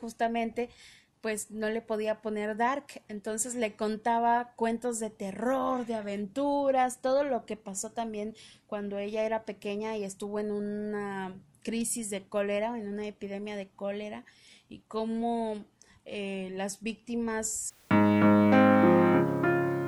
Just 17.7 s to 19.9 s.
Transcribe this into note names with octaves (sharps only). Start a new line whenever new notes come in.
G#2
G#2
C4
F3
C#3
F4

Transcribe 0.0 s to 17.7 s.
justamente, pues no le podía poner dark. Entonces le contaba cuentos de terror, de aventuras, todo lo que pasó también cuando ella era pequeña y estuvo en una crisis de cólera, en una epidemia de cólera, y cómo eh, las víctimas